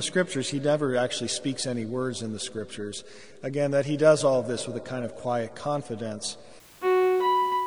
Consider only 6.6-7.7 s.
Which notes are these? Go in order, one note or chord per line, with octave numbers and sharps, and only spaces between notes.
F#4
B5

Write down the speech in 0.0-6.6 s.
scriptures, he never actually speaks any words in the scriptures. Again, that he does all of this with a kind of quiet confidence.